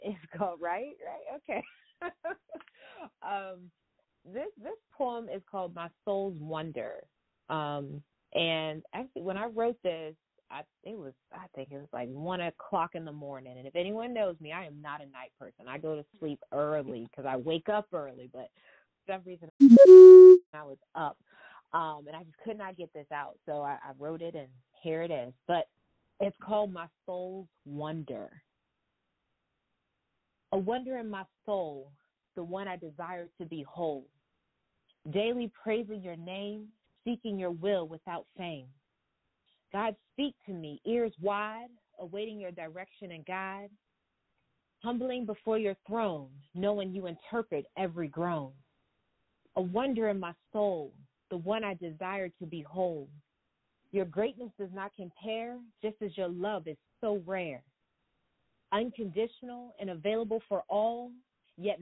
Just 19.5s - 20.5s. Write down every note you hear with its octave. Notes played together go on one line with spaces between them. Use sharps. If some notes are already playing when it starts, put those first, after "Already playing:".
C#4
A#3
C#5
F#4